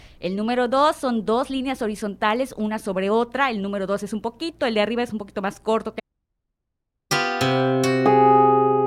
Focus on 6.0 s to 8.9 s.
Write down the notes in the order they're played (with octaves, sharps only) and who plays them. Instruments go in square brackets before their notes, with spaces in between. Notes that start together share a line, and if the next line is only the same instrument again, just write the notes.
[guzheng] B3 F4 G4
C3
F#4
[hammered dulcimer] G#4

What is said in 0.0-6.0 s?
El número 2 son dos líneas horizontales, una sobre otra. El número 2 es un poquito, el de arriba es un poquito más corto que